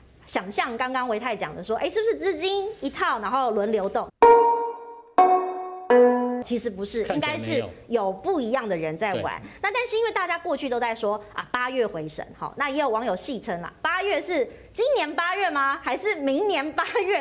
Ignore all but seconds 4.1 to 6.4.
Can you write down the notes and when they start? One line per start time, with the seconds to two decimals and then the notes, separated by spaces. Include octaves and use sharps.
4.22 A#4
5.18 F#4
5.90 B3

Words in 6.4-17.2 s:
其实不是，应该是有不一样的人在玩。那但是因为大家过去都在说啊，八月回神，好，那也有网友戏称啦，八月是今年八月吗？还是明年八月？